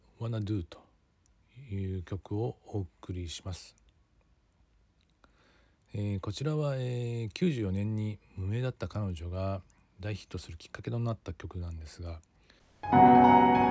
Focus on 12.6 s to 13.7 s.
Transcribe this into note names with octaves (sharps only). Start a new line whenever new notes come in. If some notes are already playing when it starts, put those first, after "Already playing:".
G#5
C#2 B2 F#3 B3 F#5 A#5
G#5
F#5 A#5
G#5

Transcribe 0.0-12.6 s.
Wanna Do」と いう曲をお送りします。えー、こちらは、えー、94年に無名だった彼女が 大ヒットするきっかけとなった曲なんですが、